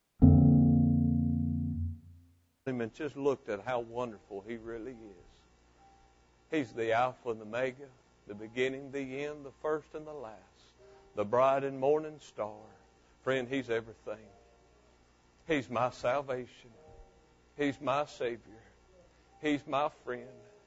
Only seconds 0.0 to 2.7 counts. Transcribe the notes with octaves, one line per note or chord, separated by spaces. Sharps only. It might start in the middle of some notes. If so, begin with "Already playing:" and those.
F2 D3 A#3 C4